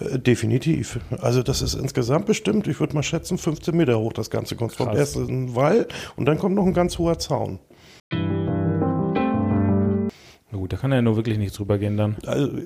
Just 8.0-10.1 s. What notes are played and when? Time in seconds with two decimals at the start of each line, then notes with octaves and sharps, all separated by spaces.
8.12 G2 E3
8.30 G3
8.47 G2
8.65 D#3
8.82 C4
8.99 G3
9.16 A3 C4
9.33 G2
9.51 G2
9.68 G3
9.85 G3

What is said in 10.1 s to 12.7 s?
Na gut, da kann ja nur wirklich nichts drüber gehen dann. Also